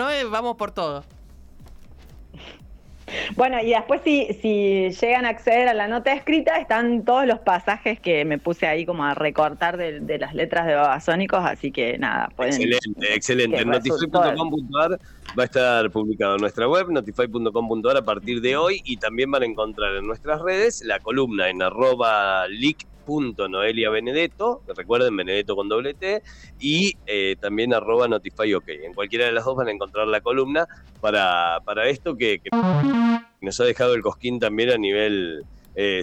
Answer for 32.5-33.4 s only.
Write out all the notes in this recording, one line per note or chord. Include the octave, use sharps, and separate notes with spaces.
A#3
F#3
D3
C#4
A#3